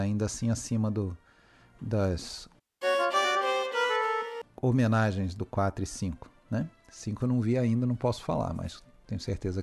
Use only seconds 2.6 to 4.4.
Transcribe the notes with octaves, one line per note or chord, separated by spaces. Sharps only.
F#4 C#5
F4
G4 D5
F#4
G4
C5
A#4 B4
A4
A#4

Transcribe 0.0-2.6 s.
ainda assim acima do, das